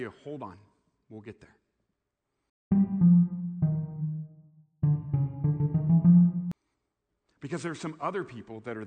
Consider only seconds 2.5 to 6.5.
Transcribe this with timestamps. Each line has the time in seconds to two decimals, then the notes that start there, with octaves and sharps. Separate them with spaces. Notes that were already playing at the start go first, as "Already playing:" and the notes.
2.72 G3
3.01 F3
3.62 D#3
4.83 D3
5.14 C#3
5.44 D3
5.60 D3
5.74 D#3
5.89 E3
6.04 F3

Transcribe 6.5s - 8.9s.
Because there are some other people that are